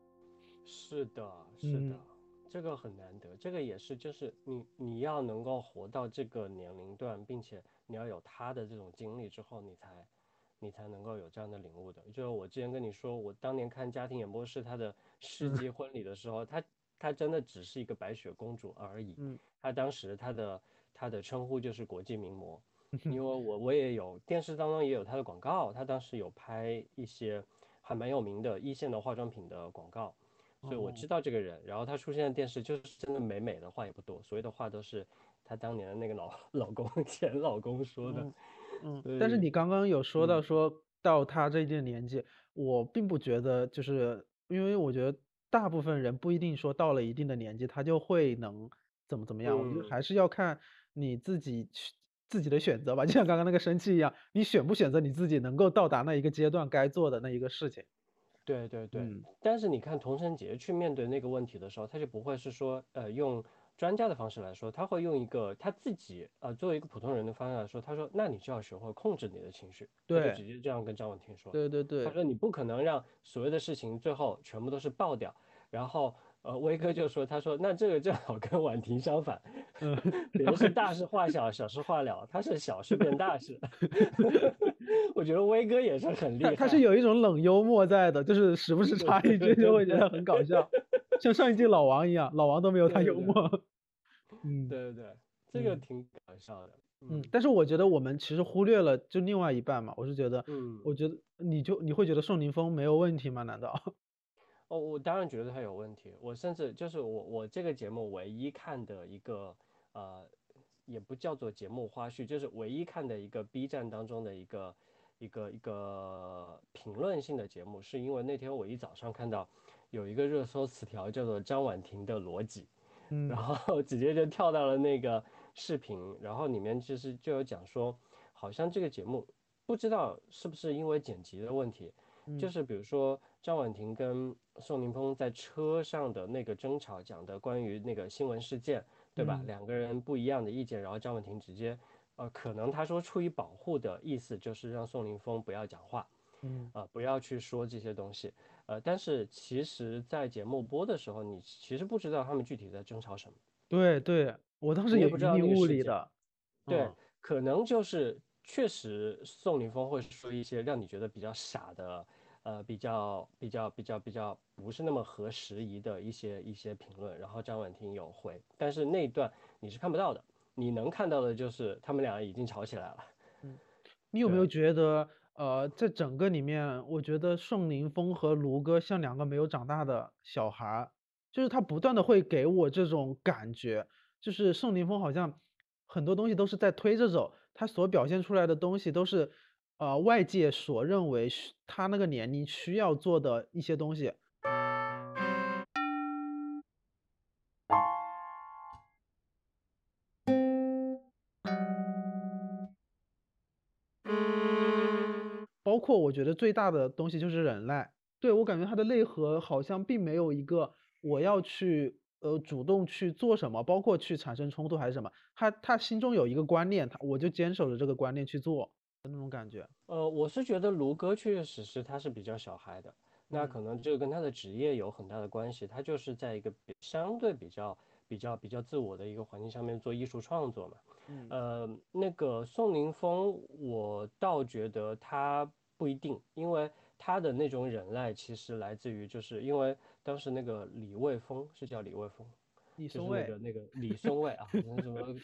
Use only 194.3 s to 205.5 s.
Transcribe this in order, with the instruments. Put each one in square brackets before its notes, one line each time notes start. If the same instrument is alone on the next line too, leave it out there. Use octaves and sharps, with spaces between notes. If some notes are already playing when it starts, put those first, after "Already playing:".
[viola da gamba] B2 [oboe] A4 [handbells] C#5 D6
[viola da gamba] F#3 G3 C4 [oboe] C5
[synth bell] D4
[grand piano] F5 G#5 A5 C6 C#6
[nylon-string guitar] C4
[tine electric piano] F#3 G3 D#5 F#5
[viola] G#3 A3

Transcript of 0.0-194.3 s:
是的，是的，嗯这个很难得，这个也是，就是你你要能够活到这个年龄段，并且你要有他的这种经历之后，你才你才能够有这样的领悟的。就是我之前跟你说，我当年看家庭演播室他的世纪婚礼的时候，他他真的只是一个白雪公主而已。嗯他当时他的他的称呼就是国际名模，因为我我也有电视当中也有他的广告，他当时有拍一些还蛮有名的一线的化妆品的广告，所以我知道这个人。然后他出现在电视，就是真的美美的话也不多，所有的话都是他当年的那个老 老公前老公说的。嗯，但是你刚刚有说到说到他这一定年纪，我并不觉得，就是因为我觉得大部分人不一定说到了一定的年纪他就会能怎么怎么样，我觉得还是要看你自己去。自己的选择吧，就像刚刚那个生气一样，你选不选择你自己能够到达那一个阶段该做的那一个事情？对对对。但是你看童承杰去面对那个问题的时候，他就不会是说，呃，用专家的方式来说，他会用一个他自己，呃，作为一个普通人的方式来说，他说，那你就要学会控制你的情绪。对。就直接这样跟张婉婷说。对对对。他说你不可能让所有的事情最后全部都是爆掉，然后。呃，威哥就说：“他说那这个正好跟婉婷相反，嗯，别人是大事化小，小事化了，他是小事变大事。我觉得威哥也是很厉害，他是有一种冷幽默在的，就是时不时插一句就会觉得很搞笑，像上一季老王一样，老王都没有他幽默。嗯，对对对，这个挺搞笑的。嗯，但是我觉得我们其实忽略了就另外一半嘛，我是觉得，嗯，我觉得你就你会觉得宋宁峰没有问题吗？难道？”哦，我当然觉得他有问题。我甚至就是我我这个节目唯一看的一个呃，也不叫做节目花絮，就是唯一看的一个 B 站当中的一个 一个一个评论性的节目，是因为那天我一早上看到有一个热搜词条叫做张婉婷的逻辑，嗯，然后直接就跳到了那个视频，然后里面其实就有讲说，好像这个节目不知道是不是因为剪辑的问题。就是比如说张婉婷跟宋宁峰在车上的那个争吵，讲的关于那个新闻事件，对吧？两个人不一样的意见，然后张婉婷直接，呃，可能他说出于保护的意思，就是让宋宁峰不要讲话，嗯，呃，不要去说这些东西，呃，但是其实，在节目播的时候，你其实不知道他们具体在争吵什么。对对，我当时也不知道那物理的，对，可能就是。确实，宋凌峰会说一些让你觉得比较傻的，呃，比较比较比较比较不是那么合时宜的一些一些评论。然后张婉婷有回，但是那段你是看不到的，你能看到的就是他们俩已经吵起来了。嗯，你有没有觉得，呃，在整个里面，我觉得宋凌峰和卢哥像两个没有长大的小孩，就是他不断的会给我这种感觉，就是宋凌峰好像。很多东西都是在推着走，他所表现出来的东西都是，呃，外界所认为他那个年龄需要做的一些东西，